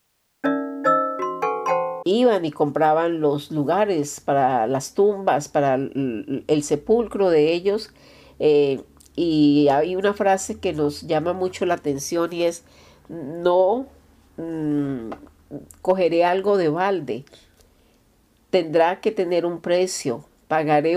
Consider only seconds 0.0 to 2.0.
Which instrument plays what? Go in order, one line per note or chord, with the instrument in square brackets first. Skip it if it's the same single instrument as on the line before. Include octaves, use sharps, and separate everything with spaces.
[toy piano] C#4 D#4 A#4 D5 E5
D#4 C5 D#5 E6
F#4 C6
A4 B4 F#5 G#5 C#6
C5 F#5 G5 A5 C6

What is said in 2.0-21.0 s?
iban y compraban los lugares para las tumbas, para el, sepulcro de ellos. Eh, y hay una frase que nos llama mucho la atención y es, no mm, cogeré algo de balde, tendrá que tener un precio, pagaré